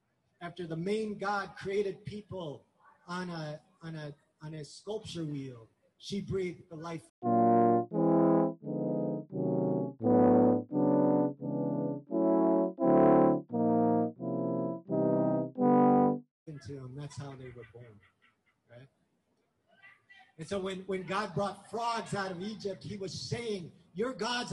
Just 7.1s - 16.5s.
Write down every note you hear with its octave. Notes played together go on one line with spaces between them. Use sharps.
A#2 F#3 A#3 D4 F4
E3 G#3 C4 E4
D3 F3 G#3 B3 D#4
C3 D#3 F#3 A3 C#4
A2 F#3 B3 D4
C#3 F#3 B3 D4
C#3 E3 G#3 B3 D4
F#3 A3 C#4 E4
D3 F#3 A3 C4 E4
A#2 F3 A#3 D#4
C3 F3 A#3 C#4 E4
C3 E3 G3 B3 D#4
D3 G3 B3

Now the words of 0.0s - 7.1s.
after the main god created people on a on a on a sculpture wheel, she breathed the life